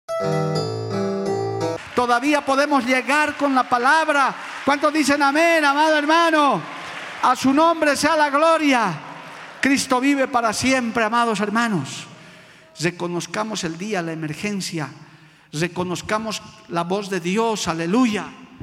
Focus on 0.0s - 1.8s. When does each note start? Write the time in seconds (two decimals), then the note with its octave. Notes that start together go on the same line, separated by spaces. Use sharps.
0.09 E5
0.20 G2 D#3
0.32 E5
0.55 A1 A4
0.91 G2 E3
1.26 A1 G4
1.61 E3 D#4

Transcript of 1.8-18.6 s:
todavía podemos llegar con la palabra. ¿Cuántos dicen amén, amado hermano? A su nombre sea la gloria. Cristo vive para siempre, amados hermanos. Reconozcamos el día, la emergencia. Reconozcamos la voz de Dios, aleluya.